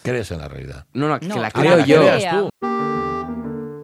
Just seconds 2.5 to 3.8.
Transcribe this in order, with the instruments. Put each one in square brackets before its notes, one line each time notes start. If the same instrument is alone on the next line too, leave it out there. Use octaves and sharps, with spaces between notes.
[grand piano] A#3 [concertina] G4
[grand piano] D3
E2
E2
A#3
D3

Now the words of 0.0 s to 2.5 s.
¿Crees en la realidad? No, no, que No, la creo la yo. ¿Creas tú?